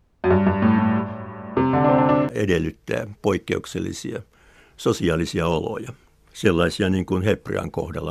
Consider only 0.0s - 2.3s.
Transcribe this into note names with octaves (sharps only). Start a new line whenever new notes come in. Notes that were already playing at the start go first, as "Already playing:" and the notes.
F#2
G2
G2
A2
A2
C3
D3
D4
C4
D4
D4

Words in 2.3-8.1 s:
edellyttää poikkeuksellisia sosiaalisia oloja. Sellaisia niin kuin Hebrean kohdalla